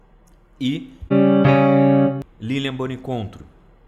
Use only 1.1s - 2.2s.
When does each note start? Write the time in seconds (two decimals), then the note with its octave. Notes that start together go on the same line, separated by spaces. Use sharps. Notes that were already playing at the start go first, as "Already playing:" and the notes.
Already playing: C#3 G3 C#4
1.45 C#3 G3 C#4